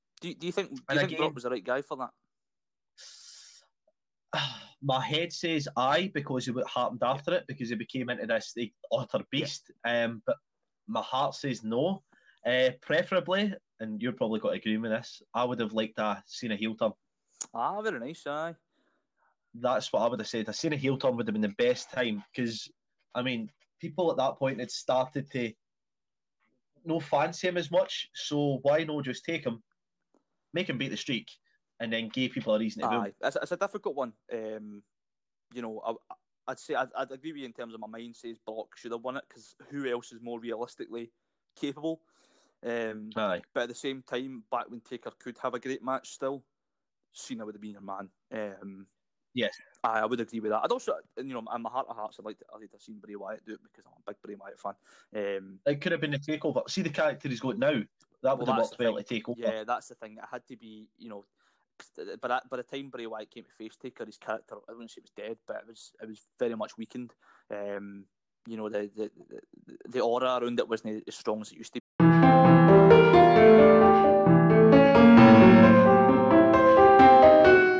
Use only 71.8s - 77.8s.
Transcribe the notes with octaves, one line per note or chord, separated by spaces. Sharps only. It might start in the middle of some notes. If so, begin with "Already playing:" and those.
E3
C4
E3
G3
A#4
F4
A3
D4
G4
D4
E3
A3
C#4
A#3
A2
F#3
C5
G4
C4
E4
C5
G4
C4
D#4
F#4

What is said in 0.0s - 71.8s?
do, do you think, do you think again, Brock was the right guy for that? My head says I because of what happened after it, because he became into this the utter beast. Yeah. Um, but my heart says no. Uh, preferably, and you're probably got to agree with this. I would have liked to seen a heel turn. Ah, very nice, aye. That's what I would have said. A seen a heel turn would have been the best time because, I mean, people at that point had started to no fancy him as much. So why not just take him make him beat the streak, and then give people a reason to Aye, it's, it's, a difficult one. Um, you know, I, would say I'd, I'd, agree with you in terms of my mind says Brock should have won it because who else is more realistically capable? Um, Aye. But at the same time, back when Taker could have a great match still, Cena would have been your man. Um, Yes. I, I would agree with that. I'd also, you know, in my heart of hearts, I'd like to, I'd like to have seen Bray Wyatt do it because I'm a big Bray Wyatt fan. Um, It could have been a takeover. See the character he's got now. That would Well, have worked the well to take over. yeah, that's the thing. It had to be, you know, but at, by the time Bray Wyatt came to Face Taker, his character, I wouldn't say it was dead, but it was it was very much weakened. Um, you know, the, the the aura around it wasn't as strong as it used to